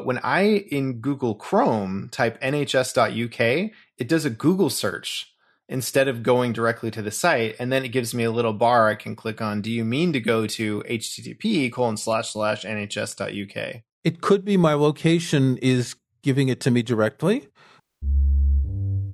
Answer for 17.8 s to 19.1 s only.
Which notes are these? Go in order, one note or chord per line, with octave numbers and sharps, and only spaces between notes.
C#2
G2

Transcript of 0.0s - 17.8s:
when I in Google Chrome type nhs.uk, it does a Google search instead of going directly to the site. And then it gives me a little bar I can click on. Do you mean to go to http colon slash slash nhs.uk? It could be my location is giving it to me directly,